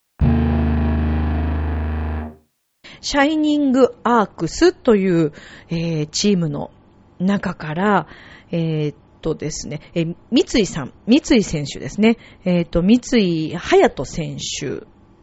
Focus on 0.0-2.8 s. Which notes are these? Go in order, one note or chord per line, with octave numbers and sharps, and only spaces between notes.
D#2 C3 A#3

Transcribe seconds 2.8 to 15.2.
シャイニングアークスという、えー、チームの中から、えっ、とですね、え、三井さん、三井選手ですね、えっ、と、三井隼人選手